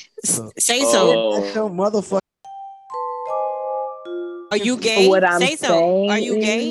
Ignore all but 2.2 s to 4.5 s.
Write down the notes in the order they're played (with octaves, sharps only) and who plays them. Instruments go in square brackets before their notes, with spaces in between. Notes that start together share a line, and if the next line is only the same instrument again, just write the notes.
[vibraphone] G5
B4 A5 C6
C5 D#5 G#5 D6
F4